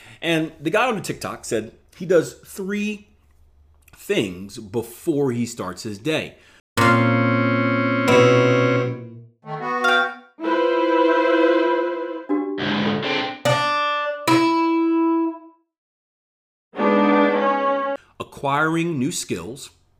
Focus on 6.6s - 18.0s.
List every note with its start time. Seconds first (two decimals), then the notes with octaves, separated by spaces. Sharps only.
6.77 A#2 C4 C#4 F5
8.08 B2 E4
9.45 D#3 A3
9.60 B3 F#4
9.84 F5 G5
10.41 E4 F4 B4 C5
12.29 D4 F#4 G4
12.59 D2 G#2
12.82 F4 A4
13.04 D3 C4 G#4
13.45 D4
14.28 E4
16.76 G#3 B3 D4 D#4
17.35 C#4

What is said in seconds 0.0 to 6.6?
And the guy on the TikTok said he does three things before he starts his day